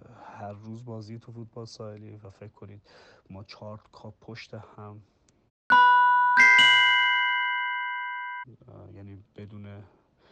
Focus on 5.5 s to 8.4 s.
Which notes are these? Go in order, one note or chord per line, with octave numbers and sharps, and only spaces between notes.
B5 F#6
G6 B6 C7
F#7